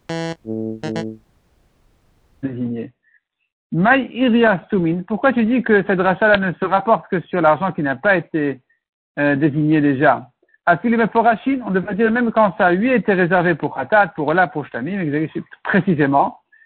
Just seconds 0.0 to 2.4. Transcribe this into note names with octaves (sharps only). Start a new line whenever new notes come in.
E3
A2
A2 D#3
E3